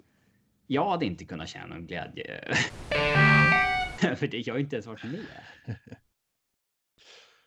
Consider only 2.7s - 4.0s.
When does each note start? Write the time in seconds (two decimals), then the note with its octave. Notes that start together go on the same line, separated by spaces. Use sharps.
2.92 A4 D5
3.15 D2 G4
3.52 F#5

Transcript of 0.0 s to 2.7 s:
Jag hade inte kunnat känna någon glädje